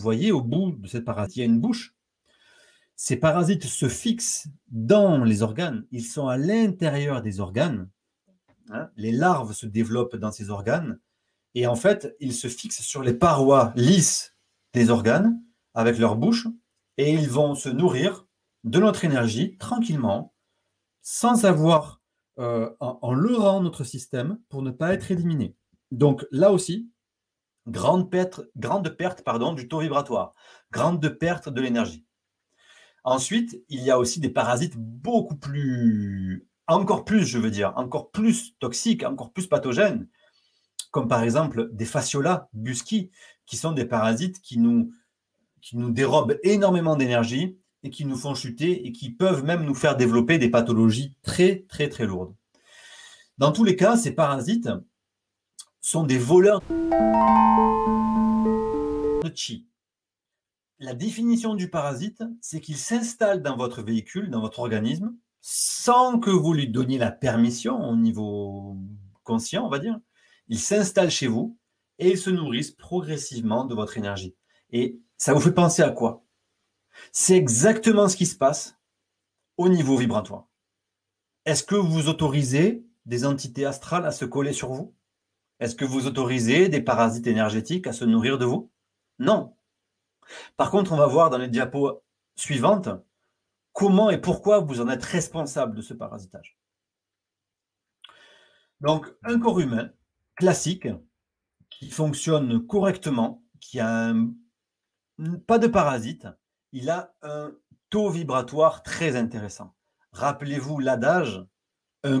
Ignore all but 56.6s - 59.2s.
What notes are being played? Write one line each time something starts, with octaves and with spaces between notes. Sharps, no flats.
E4
E5 G5
A3
A#5
C6
A3 G5 A#5
A5 C6
A4
A3
A3
A4
D4
A4